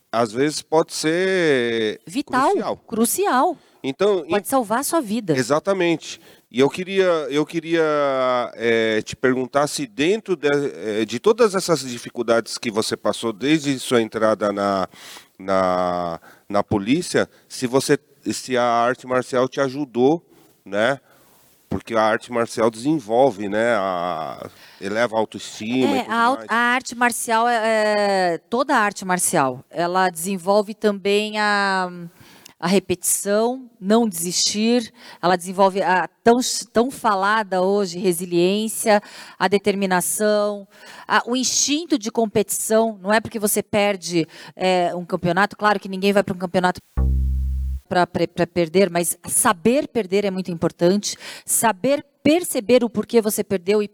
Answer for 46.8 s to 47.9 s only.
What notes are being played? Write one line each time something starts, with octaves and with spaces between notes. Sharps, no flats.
C2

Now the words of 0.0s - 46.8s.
às vezes pode ser vital, crucial. crucial. Então, pode salvar a sua vida. Exatamente. E eu queria, eu queria é, te perguntar se dentro de, é, de, todas essas dificuldades que você passou desde sua entrada na, na, na polícia, se você se a arte marcial te ajudou, né, porque a arte marcial desenvolve, né? A, eleva a autoestima. É, a, a, arte marcial, é, é, toda a arte marcial, ela desenvolve também a, a repetição, não desistir, ela desenvolve a tão, tão falada hoje resiliência, a determinação, a, o instinto de competição. Não é porque você perde é, um campeonato, claro que ninguém vai para um campeonato